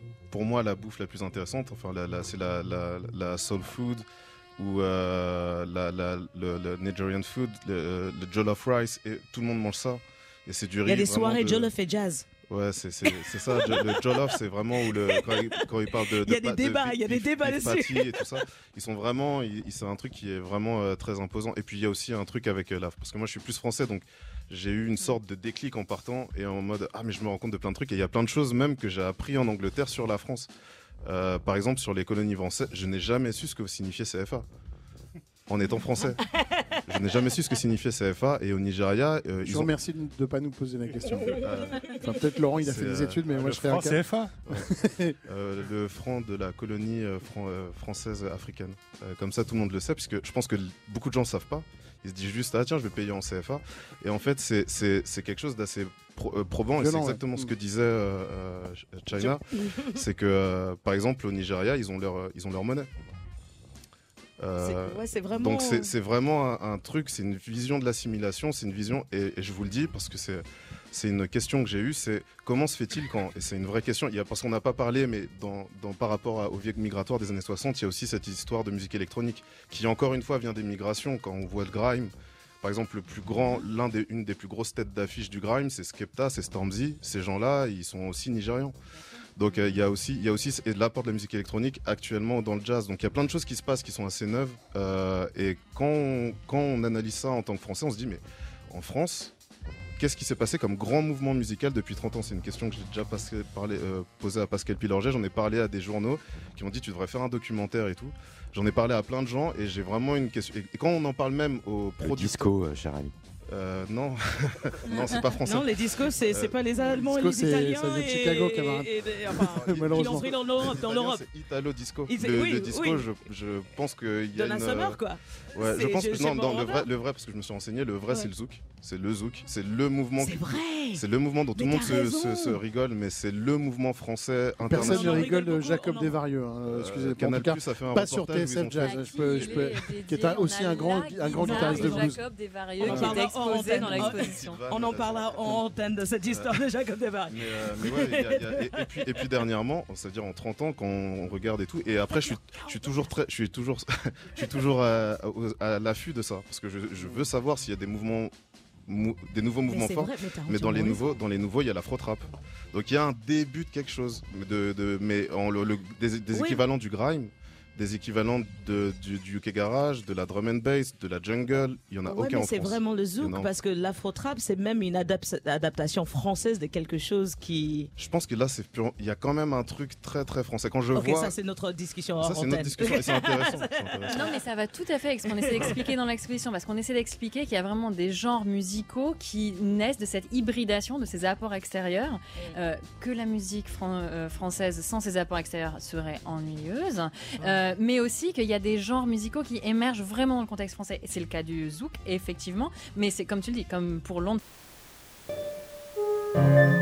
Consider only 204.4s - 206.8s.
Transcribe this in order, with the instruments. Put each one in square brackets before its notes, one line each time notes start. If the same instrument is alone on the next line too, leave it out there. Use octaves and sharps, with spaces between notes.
[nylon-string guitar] D5
[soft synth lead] G#4
[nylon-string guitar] C#3 F3 [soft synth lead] D5
[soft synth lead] A6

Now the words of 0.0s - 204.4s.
pour moi, la bouffe la plus intéressante, enfin, c'est la, la soul food ou euh, la, le, Nigerian food, le, jollof rice, et tout le monde mange ça. Et c'est du riz. Il y a des soirées jollof et jazz. Ouais, c'est ça. le jollof, c'est vraiment où le, quand, ils, parlent de, Il y a des débats, il y a des débats dessus. et tout ça. Ils sont vraiment, c'est un truc qui est vraiment euh, très imposant. Et puis il y a aussi un truc avec euh, la, parce que moi je suis plus français, donc j'ai eu une sorte de déclic en partant et en mode ah mais je me rends compte de plein de trucs et il y a plein de choses même que j'ai appris en Angleterre sur la France. Euh, par exemple, sur les colonies françaises, je n'ai jamais su ce que signifiait CFA. En étant français. je n'ai jamais su ce que signifiait CFA. Et au Nigeria. Euh, je vous remercie de ne pas nous poser la question. Euh, enfin, peut-être Laurent, il a fait des études, mais moi je fais un CFA Le franc de la colonie française africaine. comme ça, tout le monde le sait, puisque je pense que beaucoup de gens ne savent pas. Il se dit juste ah tiens je vais payer en CFA. Et en fait c'est quelque chose d'assez probant et c'est exactement ce que mm. disait China, c'est que par exemple au Nigeria ils ont leur ils ont leur monnaie. Euh, vraiment... Donc c'est vraiment un, truc, c'est une vision de l'assimilation, c'est une vision, et, je vous le dis parce que c'est une question que j'ai eue, c'est comment se fait-il quand, et c'est une vraie question, il y a, parce qu'on n'a pas parlé, mais par rapport au vieux migratoire des années 60, il y a aussi cette histoire de musique électronique qui encore une fois vient des migrations, quand on voit le grime, par exemple, le plus grand, l'un des, une des plus grosses têtes d'affiche du grime, c'est Skepta, c'est Stormzy. Ces gens-là, ils sont aussi nigérians. Donc euh, il y a aussi, il y a aussi l'apport de la musique électronique actuellement dans le jazz. Donc il y a plein de choses qui se passent qui sont assez neuves. Euh, et quand quand on analyse ça en tant que Français, on se dit mais en France, qu'est-ce qui s'est passé comme grand mouvement musical depuis 30 ans? C'est une question que j'ai déjà euh, posée à Pascal Pilorget. J'en ai parlé à des journaux qui m'ont dit tu devrais faire un documentaire et tout. J'en ai parlé à plein de gens et j'ai vraiment une question. Et quand on en parle même aux producteurs. Disco, cher ami. Euh, non, non, c'est pas français. Non, les discos, c'est euh, pas les Allemands et les Italiens. C'est de Chicago, camarade. Et, Malheureusement. Qui dans l'Europe. C'est Italo Disco. Le, disco, je, je, pense qu'il y a une. Summer, quoi. Ouais, je pense que non, dans le vrai, le vrai, parce que je me suis renseigné, le vrai, c'est le zouk. C'est le zouk. C'est le mouvement. C'est vrai. C'est le mouvement dont tout le monde se, rigole, mais c'est le mouvement français international. Personne ne rigole de Jacob Desvarieux. Hein, euh, excusez-moi. Canal Plus a fait un Pas sur TSF Jazz. Qui est aussi un grand guitariste de blues. Jacob Desvarieux qui était exposé dans l'exposition. On en parlera en antenne de cette histoire de Jacob Desbarres. et, puis, dernièrement, c'est-à-dire en 30 ans, quand on regarde et tout, et après, je suis, toujours très, je suis toujours, je suis toujours à, l'affût de ça, parce que je, veux savoir s'il y a des mouvements des nouveaux mouvements forts, mais, dans les nouveaux, dans les nouveaux, il y a la trap. Donc il y a un début de quelque chose, de, mais en le, des, équivalents du grime des équivalents de, du, du, UK Garage, de la drum and bass, de la jungle. Il y en a aucun mais C'est vraiment le zouk parce que l'afro-trap, c'est même une adaptation française de quelque chose qui. Je pense que là, c'est il y a quand même un truc très très français. Quand je Ok, vois. ça c'est notre discussion. Ça c'est notre discussion et c'est intéressant, Non, mais ça va tout à fait avec ce qu'on essaie d'expliquer dans l'exposition parce qu'on essaie d'expliquer qu'il y a vraiment des genres musicaux qui naissent de cette hybridation, de ces apports extérieurs, euh, que la musique euh, française sans ces apports extérieurs serait ennuyeuse. Euh, euh, mais aussi qu'il y a des genres musicaux qui émergent vraiment dans le contexte français. C'est le cas du zouk, effectivement, mais c'est comme tu le dis, comme pour Londres,